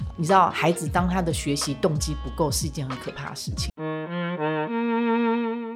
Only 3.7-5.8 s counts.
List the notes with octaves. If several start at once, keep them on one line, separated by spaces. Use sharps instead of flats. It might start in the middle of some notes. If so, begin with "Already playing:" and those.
D#3
F3
D#3
A#3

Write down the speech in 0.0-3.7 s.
你知道，孩子当他的学习动机不够是一件很可怕的事情。